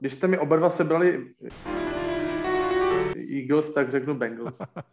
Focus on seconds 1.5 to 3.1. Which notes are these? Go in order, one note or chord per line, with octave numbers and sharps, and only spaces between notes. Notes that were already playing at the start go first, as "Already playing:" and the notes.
D#2 D#3 G3 F4
E4
D4
F4
E4
D#4
E4
F#4
F#4
F4
F#4
G4
D3 F#3 A4